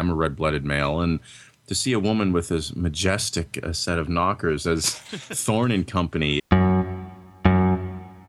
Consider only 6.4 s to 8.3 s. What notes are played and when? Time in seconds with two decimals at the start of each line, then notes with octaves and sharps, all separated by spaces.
6.52 F#2
7.45 F#2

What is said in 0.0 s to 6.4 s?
I'm a red-blooded male, and to see a woman with as majestic a set of knockers as Thorne and Company,